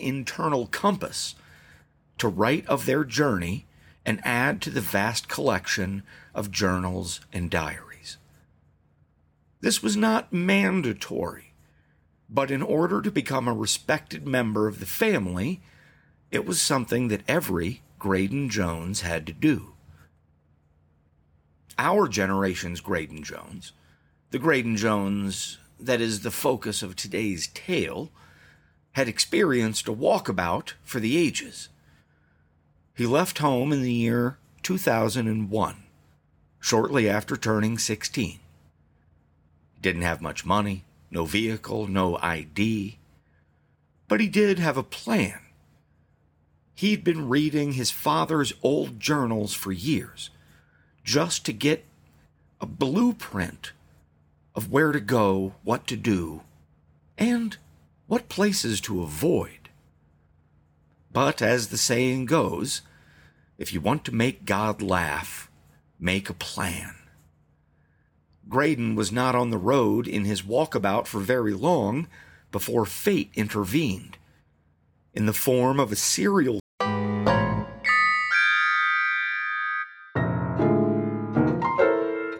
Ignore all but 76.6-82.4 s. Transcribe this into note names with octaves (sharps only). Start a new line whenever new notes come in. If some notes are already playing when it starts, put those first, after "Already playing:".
G#2 G4 B4
A1 B2 F4 C5 C#5 G5 A#5 B5
D#6 A6 B6 C#7
F6 G6 G#6 D7
F1 A#1 A#6
A2 D3 G#3 A3 F4
E1 E2 D#3 A#3
F3
A#5 C6
E4 A4 A#4 C5 C#5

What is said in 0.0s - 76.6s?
internal compass to write of their journey and add to the vast collection of journals and diaries. This was not mandatory, but in order to become a respected member of the family, it was something that every Graydon Jones had to do. Our generation's Graydon Jones, the Graydon Jones that is the focus of today's tale, had experienced a walkabout for the ages. He left home in the year 2001, shortly after turning 16. He didn't have much money, no vehicle, no ID, but he did have a plan. He'd been reading his father's old journals for years just to get a blueprint of where to go, what to do, and what places to avoid. But as the saying goes, if you want to make God laugh, make a plan. Graydon was not on the road in his walkabout for very long before fate intervened in the form of a serial